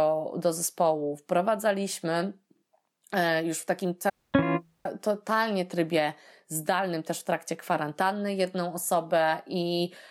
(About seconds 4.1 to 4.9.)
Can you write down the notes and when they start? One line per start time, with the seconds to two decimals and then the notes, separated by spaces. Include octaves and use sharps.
4.35 C#4
4.39 E3
4.42 F4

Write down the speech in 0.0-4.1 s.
do zespołu wprowadzaliśmy już w takim